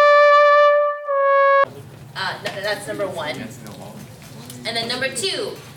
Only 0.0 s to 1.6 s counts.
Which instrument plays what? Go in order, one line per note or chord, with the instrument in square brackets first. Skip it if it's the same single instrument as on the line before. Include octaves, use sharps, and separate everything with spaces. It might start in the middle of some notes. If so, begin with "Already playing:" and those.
Already playing: [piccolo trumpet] D5
C#5